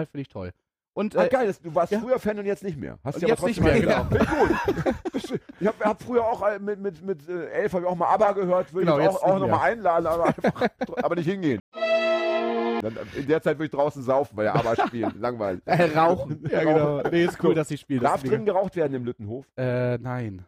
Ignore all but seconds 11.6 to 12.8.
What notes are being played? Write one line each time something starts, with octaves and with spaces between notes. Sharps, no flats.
A#3 F4 G#4 E5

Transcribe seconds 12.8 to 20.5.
Dann, in der Zeit würde ich draußen saufen, weil ja ABBA spielen. Langweilig. Äh, rauchen. ja, genau. Nee, ist cool, dass sie spielen. Darf drin geraucht werden im Lüttenhof? Äh, nein.